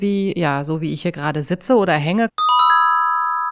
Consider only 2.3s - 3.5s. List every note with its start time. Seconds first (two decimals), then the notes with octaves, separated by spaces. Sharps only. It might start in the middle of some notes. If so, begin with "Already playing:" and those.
2.38 D#6
2.49 B5
2.59 E6
2.70 G#6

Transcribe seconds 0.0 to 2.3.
wie, ja, so wie ich hier gerade sitze oder hänge,